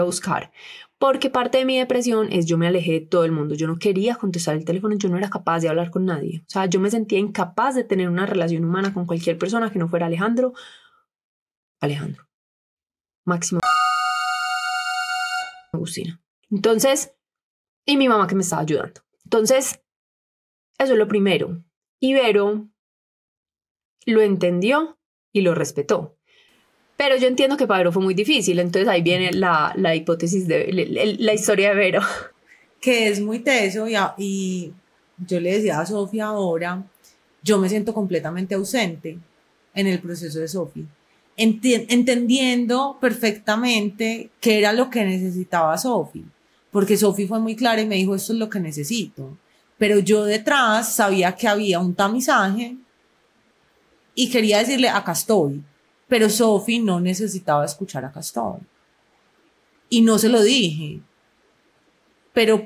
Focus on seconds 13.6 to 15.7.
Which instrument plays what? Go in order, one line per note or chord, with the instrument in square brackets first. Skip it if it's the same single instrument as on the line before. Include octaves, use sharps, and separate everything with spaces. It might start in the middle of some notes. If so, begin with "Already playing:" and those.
[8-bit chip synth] F#5 F6 [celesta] D#6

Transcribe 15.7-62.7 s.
Agustina. Entonces, y mi mamá que me estaba ayudando. Entonces, eso es lo primero. Ibero lo entendió y lo respetó. Pero yo entiendo que para Vero fue muy difícil, entonces ahí viene la, la hipótesis de la, historia de Vero. Que es muy teso y, y yo le decía a Sofía ahora, yo me siento completamente ausente en el proceso de Sofía, entendiendo perfectamente qué era lo que necesitaba Sofía, porque Sofía fue muy clara y me dijo, esto es lo que necesito, pero yo detrás sabía que había un tamizaje y quería decirle, acá estoy. Pero Sophie no necesitaba escuchar acá estoy. Y no se lo dije. Pero